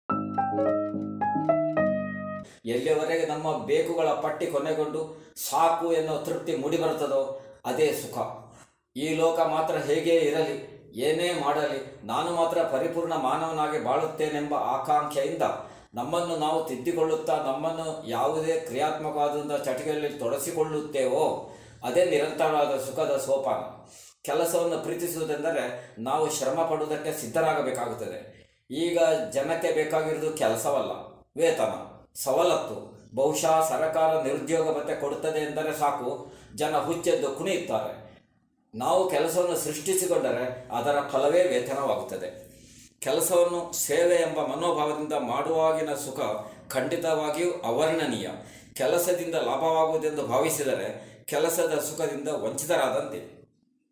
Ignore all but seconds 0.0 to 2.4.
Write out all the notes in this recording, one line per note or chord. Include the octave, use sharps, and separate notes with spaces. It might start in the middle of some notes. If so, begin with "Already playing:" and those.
G#1 E6
G5
G#2
C#5
D#5
G#1
G#5
D#3
E5
G1 D#5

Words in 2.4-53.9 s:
ಎಲ್ಲಿಯವರೆಗೆ ನಮ್ಮ ಬೇಕುಗಳ ಪಟ್ಟಿ ಕೊನೆಗೊಂಡು ಸಾಕು ಎನ್ನುವ ತೃಪ್ತಿ ಮೂಡಿಬರುತ್ತದೋ ಅದೇ ಸುಖ. ಈ ಲೋಕ ಮಾತ್ರ ಹೇಗೇ ಇರಲಿ, ಏನೇ ಮಾಡಲಿ, ನಾನು ಮಾತ್ರ ಪರಿಪೂರ್ಣ ಮಾನವನಾಗಿ ಬಾಳುತ್ತೇನೆಂಬ ಆಕಾಂಕ್ಷೆಯಿಂದ ನಮ್ಮನ್ನು ನಾವು ತಿದ್ದಿಕೊಳ್ಳುತ್ತಾ ನಮ್ಮನ್ನು ಯಾವುದೇ ಕ್ರಿಯಾತ್ಮಕವಾದಂಥ ಚಟಿಕೆಯಲ್ಲಿ ತೊಡಸಿಕೊಳ್ಳುತ್ತೇವೋ ಅದೇ ನಿರಂತರವಾದ ಸುಖದ ಸೋಪಾನ. ಕೆಲಸವನ್ನು ಪ್ರೀತಿಸುವುದೆಂದರೆ ನಾವು ಶ್ರಮ ಪಡುವುದಕ್ಕೆ ಸಿದ್ಧರಾಗಬೇಕಾಗುತ್ತದೆ. ಈಗ ಜನಕ್ಕೆ ಬೇಕಾಗಿರುವುದು ಕೆಲಸವಲ್ಲ, ವೇತನ. ಸವಲತ್ತು. ಬಹುಶಃ ಸರಕಾರ ನಿರುದ್ಯೋಗ ಭತ್ಯೆ ಕೊಡುತ್ತದೆ ಎಂದರೆ ಸಾಕು, ಜನ ಹುಚ್ಚೆದ್ದು ಕುಣಿಯುತ್ತಾರೆ. ನಾವು ಕೆಲಸವನ್ನು ಸೃಷ್ಟಿಸಿಕೊಂಡರೆ ಅದರ ಫಲವೇ ವೇತನವಾಗುತ್ತದೆ. ಕೆಲಸವನ್ನು ಸೇವೆ ಎಂಬ ಮನೋಭಾವದಿಂದ ಮಾಡುವಾಗಿನ ಸುಖ ಖಂಡಿತವಾಗಿಯೂ ಅವರ್ಣನೀಯ. ಕೆಲಸದಿಂದ ಲಾಭವಾಗುವುದೆಂದು ಭಾವಿಸಿದರೆ ಕೆಲಸದ ಸುಖದಿಂದ ವಂಚಿತರಾದಂತೆ.